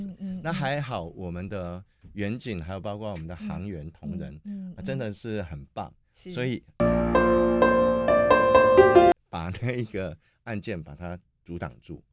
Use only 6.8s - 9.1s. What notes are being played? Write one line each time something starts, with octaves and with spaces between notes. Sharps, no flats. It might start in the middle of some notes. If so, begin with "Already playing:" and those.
Already playing: A#1 A#2 F3 D5
C5
C5
D5
C5
C5
G4
F4